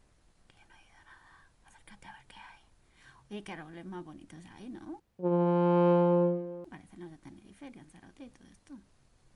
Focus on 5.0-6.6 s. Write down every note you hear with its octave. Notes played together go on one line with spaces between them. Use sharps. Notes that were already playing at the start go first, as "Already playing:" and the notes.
F3